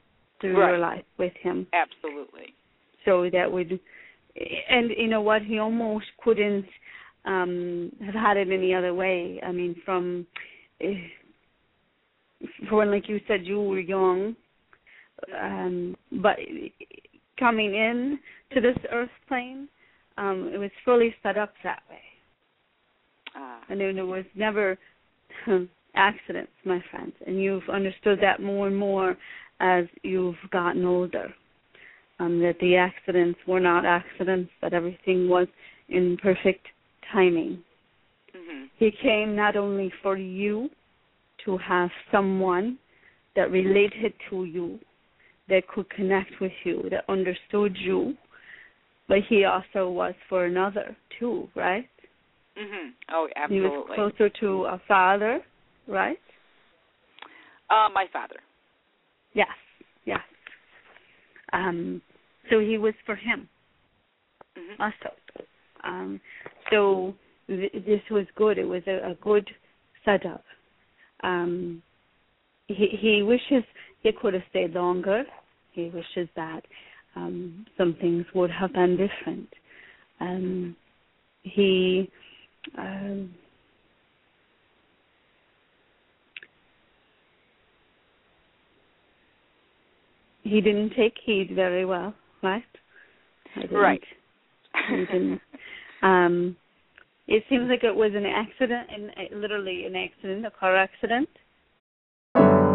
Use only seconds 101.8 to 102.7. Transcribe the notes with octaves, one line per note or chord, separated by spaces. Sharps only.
F#2 D3 G3 B3 C#5 E5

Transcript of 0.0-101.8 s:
through your life with him. absolutely. So that would, and you know what, he almost couldn't um have had it any other way. I mean, from eh, for when, like you said, you were young, um, but coming in to this earth plane, um, it was fully set up that way. Uh, and there was never accidents, my friends. And you've understood that more and more as you've gotten older. Um, that the accidents were not accidents, that everything was in perfect timing. mhm. He came not only for you to have someone that related to you, that could connect with you, that understood you, but he also was for another too, right? Mhm. Oh, absolutely. He was closer to a father, right? Uh my father. Yes, yes. Um, so he was for him Mhm. also. Um, so th- this was good. It was a, a good setup. Um, he, he wishes he could have stayed longer. He wishes that um, some things would have been different. Um, he um, he didn't take heed very well, right? Right. He didn't. Um, it seems like it was an accident, and literally an accident, a car accident.